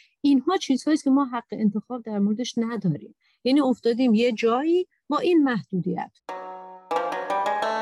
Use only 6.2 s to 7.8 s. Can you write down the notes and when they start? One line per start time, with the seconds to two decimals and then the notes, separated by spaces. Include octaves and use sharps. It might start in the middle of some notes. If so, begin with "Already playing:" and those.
6.29 F#3
6.91 E3
6.96 F3
7.12 F#3
7.30 G3
7.46 G#3
7.62 A3